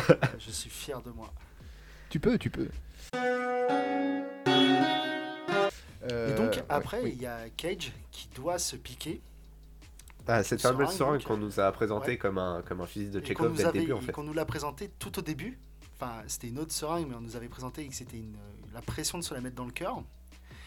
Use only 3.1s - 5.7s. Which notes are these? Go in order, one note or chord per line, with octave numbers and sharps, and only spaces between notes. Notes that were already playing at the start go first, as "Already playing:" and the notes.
B3
G2 C#4
C3 F#4
D#4
G3 F4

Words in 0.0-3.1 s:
Je suis fier de moi. tu peux, tu peux.